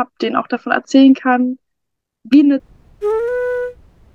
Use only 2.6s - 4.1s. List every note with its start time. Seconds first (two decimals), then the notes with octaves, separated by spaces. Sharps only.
3.02 G#4
3.10 A4
3.19 A#4
3.28 B4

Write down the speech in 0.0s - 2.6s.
habe, denen auch davon erzählen kann, wie eine